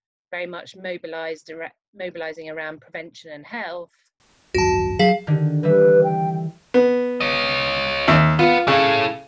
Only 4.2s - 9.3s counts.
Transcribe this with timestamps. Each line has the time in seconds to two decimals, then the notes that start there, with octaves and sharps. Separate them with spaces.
4.54 G#1 C#2 F#2 F#4 A5
4.99 F#3 G#4 F5 B6
5.27 D3 D#3
5.63 E3 G3 B4 E5
6.04 G5
6.74 B3
7.21 C#5 D#5
8.08 D#2 E5
8.39 B3 F4 B4
8.68 C#3 E4 A4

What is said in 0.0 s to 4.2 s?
very much mobilized mobilizing around prevention and health.